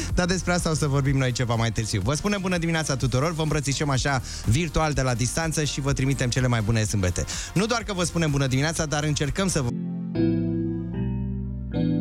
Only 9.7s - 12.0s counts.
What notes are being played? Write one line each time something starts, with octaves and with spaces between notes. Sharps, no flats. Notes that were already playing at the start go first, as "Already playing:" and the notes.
Already playing: C3 F3 A3 C4
A1 A2 F3 B3 E4
B1 B2 G3
A2 E3 B3 D4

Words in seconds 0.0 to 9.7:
Dar despre asta o să vorbim noi ceva mai târziu. Vă spunem bună dimineața tuturor Vă îmbrățișăm așa virtual de la distanță Și vă trimitem cele mai bune sâmbete Nu doar că vă spunem bună dimineața Dar încercăm să vă